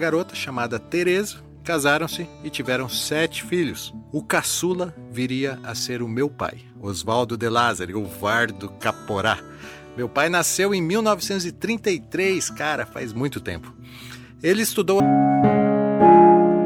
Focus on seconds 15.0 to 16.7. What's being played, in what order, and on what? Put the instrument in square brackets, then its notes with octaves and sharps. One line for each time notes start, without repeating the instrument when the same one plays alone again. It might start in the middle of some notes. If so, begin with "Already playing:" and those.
Already playing: [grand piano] C#3 G#3 C#4 [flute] F#5
[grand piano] C#3 G#3 C#4
[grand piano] F3 G#3 D4 F4 [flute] G#5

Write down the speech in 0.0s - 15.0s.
garota chamada Teresa, casaram-se e tiveram sete filhos. O caçula viria a ser o meu pai, Oswaldo de Lázari, o Vardo Caporá. Meu pai nasceu em 1933, cara, faz muito tempo. Ele estudou